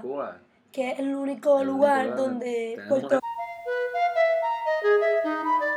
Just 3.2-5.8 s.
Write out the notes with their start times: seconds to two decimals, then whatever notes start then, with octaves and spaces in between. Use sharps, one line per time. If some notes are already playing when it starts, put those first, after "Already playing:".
3.22 A#5
3.38 F5
3.65 B4
3.94 F5
4.15 E5
4.42 A#5
4.66 D#5
4.83 G#4
5.01 E5
5.24 D#4
5.44 B5
5.60 D5